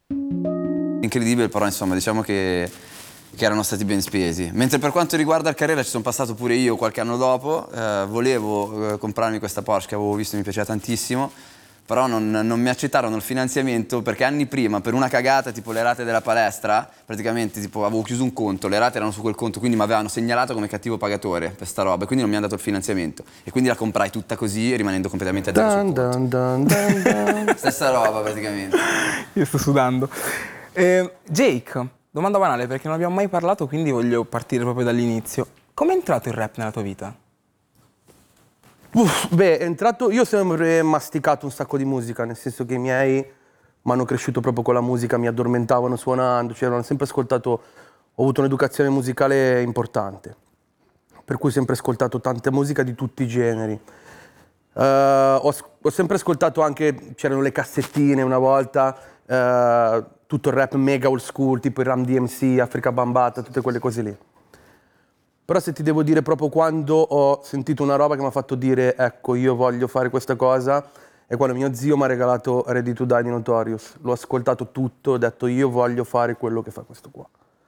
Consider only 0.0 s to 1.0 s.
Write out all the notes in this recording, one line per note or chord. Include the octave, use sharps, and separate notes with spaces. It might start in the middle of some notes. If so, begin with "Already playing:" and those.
C#4
F3
D#5
D4
D#4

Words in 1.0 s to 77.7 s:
incredibile però insomma diciamo che che erano stati ben spesi. Mentre per quanto riguarda il Carrera ci sono passato pure io qualche anno dopo, eh, volevo eh, comprarmi questa Porsche che avevo visto mi piaceva tantissimo, però non, non, mi accettarono il finanziamento perché anni prima per una cagata tipo le rate della palestra praticamente tipo avevo chiuso un conto le rate erano su quel conto quindi mi avevano segnalato come cattivo pagatore per sta roba e quindi non mi hanno dato il finanziamento. E quindi la comprai tutta così rimanendo completamente a zero sul conto. stessa roba praticamente. Io sto sudando. Eh, Jake domanda banale perché non abbiamo mai parlato quindi voglio partire proprio dall'inizio. Come è entrato il rap nella tua vita? Uff, beh, è entrato. Io ho sempre masticato un sacco di musica, nel senso che i miei mi hanno cresciuto proprio con la musica, mi addormentavano suonando, cioè hanno sempre ascoltato. Ho avuto un'educazione musicale importante, per cui ho sempre ascoltato tanta musica di tutti i generi. Uh, ho, ho, sempre ascoltato anche, c'erano le cassettine una volta, uh, tutto il rap mega old school, tipo il Ram DMC, Africa Bambata, tutte quelle cose lì. Però se ti devo dire proprio quando ho sentito una roba che mi ha fatto dire ecco io voglio fare questa cosa è quando mio zio mi ha regalato Ready to Die di Notorious. L'ho ascoltato tutto, ho detto io voglio fare quello che fa questo qua.